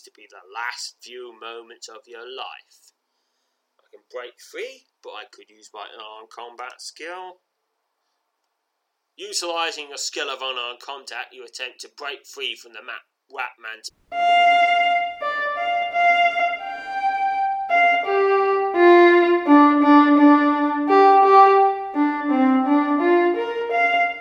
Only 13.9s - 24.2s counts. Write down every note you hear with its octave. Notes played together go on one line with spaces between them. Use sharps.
F5
D5
F5
F5
G5
F5
G4
F4
D4
D4
D4
G4
G4
D4
C4
D4
F4
A#4
F5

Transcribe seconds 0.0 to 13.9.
to be the last few moments of your life. I can break free, but I could use my unarmed combat skill. Utilizing your skill of unarmed contact, you attempt to break free from the map, Ratman's